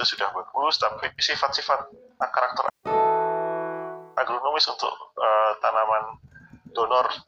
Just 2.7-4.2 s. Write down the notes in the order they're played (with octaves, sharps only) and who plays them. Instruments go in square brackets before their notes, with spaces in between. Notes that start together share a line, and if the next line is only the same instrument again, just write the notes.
[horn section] E3 F#4 [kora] A4 D#5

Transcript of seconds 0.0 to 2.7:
sudah bagus, tapi sifat-sifat karakter